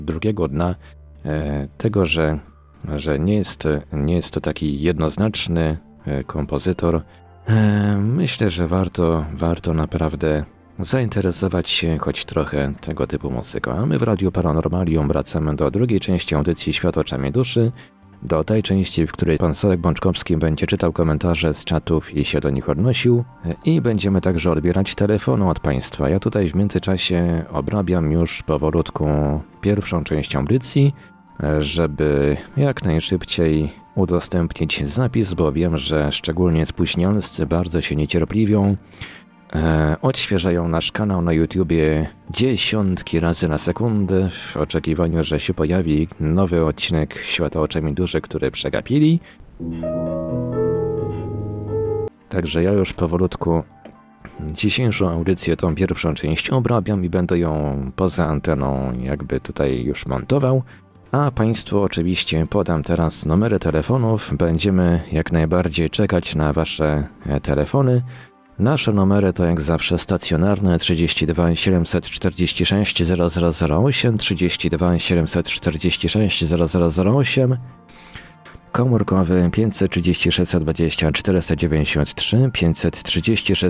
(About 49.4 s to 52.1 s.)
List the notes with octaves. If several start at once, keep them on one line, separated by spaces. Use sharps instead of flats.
E2
D#5
E2
C#5
B2 B4
A4
E2
G#4
G#1 G#4
G#4
G#2
G#1 A4
G#4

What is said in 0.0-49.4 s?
drugiego dna, e, tego, że, że nie, jest, nie jest to taki jednoznaczny e, kompozytor. E, myślę, że warto, warto naprawdę zainteresować się choć trochę tego typu muzyką. A my w Radiu Paranormalium wracamy do drugiej części audycji Świat oczami duszy. do tej części, w której pan Sławek Bączkowski będzie czytał komentarze z czatów i się do nich odnosił i będziemy także odbierać telefonu od państwa. Ja tutaj w międzyczasie obrabiam już powolutku pierwszą część audycji, żeby jak najszybciej udostępnić zapis, bo wiem, że szczególnie spóźnialscy bardzo się niecierpliwią e, odświeżają nasz kanał na YouTubie dziesiątki razy na sekundę w oczekiwaniu, że się pojawi nowy odcinek Świata oczami duży, który przegapili.